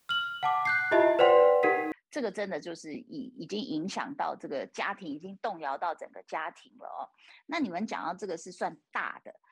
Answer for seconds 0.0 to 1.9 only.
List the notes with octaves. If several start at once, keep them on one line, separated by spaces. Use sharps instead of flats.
F6 F#7
F#5 A5 D6
F#6 G6 C7
E4 F4 G4 D#5 E5 A5
B4 C5 D5 F#5 G5 C6
D#4 G4 A#4 F#5 B6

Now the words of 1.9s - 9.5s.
这个真的就是已已经影响到这个家庭，已经动摇到整个家庭了哦。那你们讲到这个是算大的，